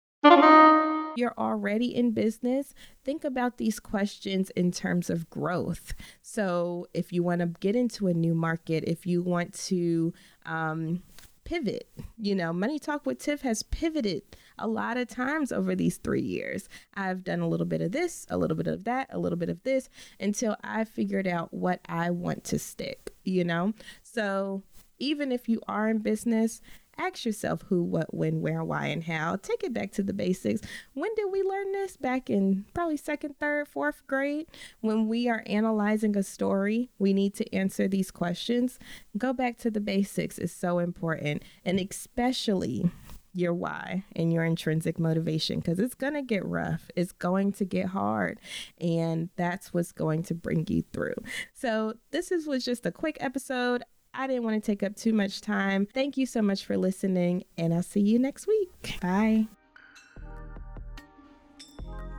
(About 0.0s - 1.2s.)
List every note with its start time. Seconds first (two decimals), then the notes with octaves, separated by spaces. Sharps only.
0.24 D4
0.30 F4
0.36 C#4
0.42 D#4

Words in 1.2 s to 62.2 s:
you're already in business, think about these questions in terms of growth. So, if you want to get into a new market, if you want to, um, pivot. You know, Money Talk with Tiff has pivoted a lot of times over these three years. I've done a little bit of this, a little bit of that, a little bit of this until I figured out what I want to stick, you know? So even if you are in business, Ask yourself who, what, when, where, why, and how. Take it back to the basics. When did we learn this? Back in probably second, third, fourth grade. When we are analyzing a story, we need to answer these questions. Go back to the basics is so important. And especially your why and your intrinsic motivation because it's going to get rough. It's going to get hard. And that's what's going to bring you through. So, this is, was just a quick episode. I didn't want to take up too much time. Thank you so much for listening, and I'll see you next week. Bye.